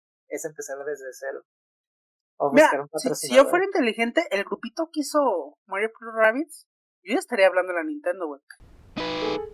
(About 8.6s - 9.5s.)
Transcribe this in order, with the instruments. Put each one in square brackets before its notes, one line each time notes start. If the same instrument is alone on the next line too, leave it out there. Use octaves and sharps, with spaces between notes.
[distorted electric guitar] D#4 B4
[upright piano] G#4 A4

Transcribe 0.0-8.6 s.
es empezar desde cero. O Mira, si, yo fuera inteligente, el grupito que hizo Mario Plus Rabbids, yo ya estaría hablando de la Nintendo, güey.